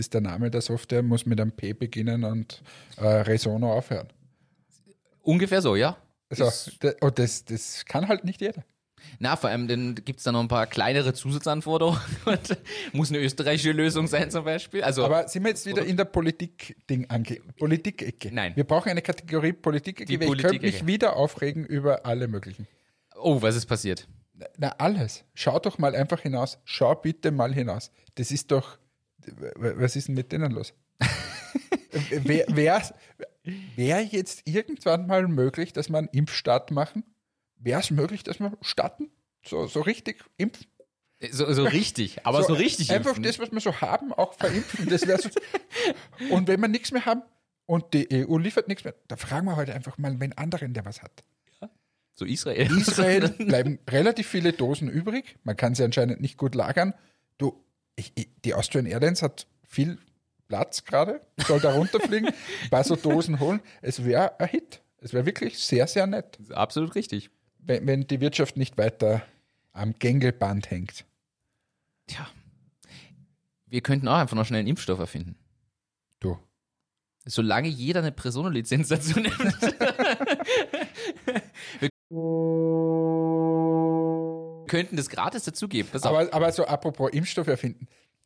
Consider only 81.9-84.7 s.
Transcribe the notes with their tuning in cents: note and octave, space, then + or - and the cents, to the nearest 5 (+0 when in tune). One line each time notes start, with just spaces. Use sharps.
E3 -25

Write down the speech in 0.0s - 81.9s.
ist der Name der Software, muss mit einem P beginnen und äh, Resono aufhören. Ungefähr so, ja. Also, das, das kann halt nicht jeder. Na, vor allem, dann gibt's da noch ein paar kleinere Zusatzanforderungen. Muss eine österreichische Lösung sein zum Beispiel. Also, Aber sind wir jetzt wieder in der Politik-Ding ange Politik-Ecke? Nein. Wir brauchen eine Kategorie Politik-Ecke, ich könnte mich wieder aufregen über alle möglichen. oh, was ist passiert? Na, alles. Schau doch mal einfach hinaus. Schau bitte mal hinaus. Das ist doch, was ist denn mit denen los? Wäre wär, wär jetzt irgendwann mal möglich, dass wir einen Impfstart machen? Wäre es möglich, dass wir starten? So, so richtig impfen? So, so richtig, aber so, richtig. Einfach impfen. das, was wir so haben, auch verimpfen. Das so. Und wenn wir nichts mehr haben und die EU liefert nichts mehr, da fragen wir heute einfach mal wen anderen, der was hat. So Israel. Israel bleiben relativ viele Dosen übrig. Man kann sie anscheinend nicht gut lagern. Du, ich, ich, die Austrian Airlines hat viel Platz gerade, soll da runterfliegen, ein paar so Dosen holen. Es wäre ein Hit. Es wäre wirklich sehr, sehr nett, Absolut richtig. Wenn, wenn die Wirtschaft nicht weiter am Gängelband hängt. Tja. Wir könnten auch einfach noch schnell einen Impfstoff erfinden. Du. Solange jeder eine Personenlizenz dazu nimmt. Wir